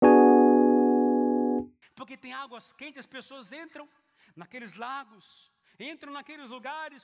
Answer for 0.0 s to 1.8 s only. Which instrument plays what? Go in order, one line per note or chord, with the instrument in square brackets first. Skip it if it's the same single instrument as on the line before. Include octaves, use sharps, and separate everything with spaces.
[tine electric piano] B3 D4 F#4 G#4 G#5